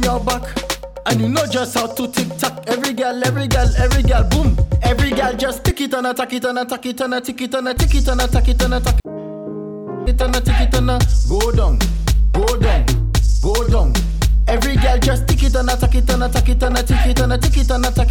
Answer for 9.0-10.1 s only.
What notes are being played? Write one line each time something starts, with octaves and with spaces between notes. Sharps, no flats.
D#3 G#3 D#4
D#3 G#3 D#4
C3 G3 C4 F4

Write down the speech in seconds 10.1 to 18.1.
it and a tick it and go down, go down, go down. Every girl just tick it and attack it and attack it and a tick it and a tick it and attack